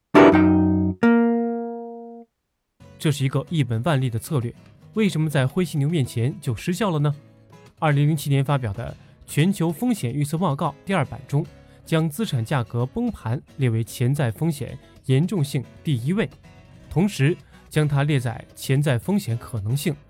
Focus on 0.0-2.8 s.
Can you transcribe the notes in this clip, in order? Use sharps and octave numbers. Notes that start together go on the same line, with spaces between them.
D4 E4 F#4 G4 A#4 B4
F#2 D#4 G5
A#3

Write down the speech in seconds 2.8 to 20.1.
这是一个一本万利的策略。为什么在灰犀牛面前就失效了呢？二零零七年发表的《全球风险预测报告》第二版中，将资产价格崩盘列为潜在风险严重性第一位，同时将它列在潜在风险可能性